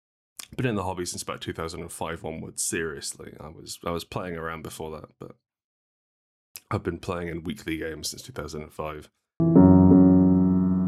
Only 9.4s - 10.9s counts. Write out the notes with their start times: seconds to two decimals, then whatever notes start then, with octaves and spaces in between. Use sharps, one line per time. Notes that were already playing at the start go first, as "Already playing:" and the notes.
Already playing: E3
9.56 F#2
9.91 F#2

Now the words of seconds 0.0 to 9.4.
been in the hobby since about 2005 onwards. Seriously, I was, I was playing around before that, but I've been playing in weekly games since 2005.